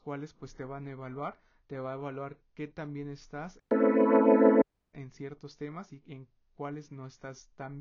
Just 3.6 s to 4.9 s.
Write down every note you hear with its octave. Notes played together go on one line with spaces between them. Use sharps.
A3 C4 C#4 E4 A4 B4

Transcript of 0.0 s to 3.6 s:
cuales pues te van a evaluar, te va a evaluar qué tan bien estás